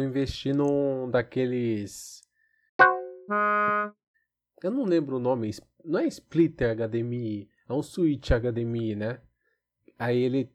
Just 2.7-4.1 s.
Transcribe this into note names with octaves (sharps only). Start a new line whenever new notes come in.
F#4 C5 F#5
G#3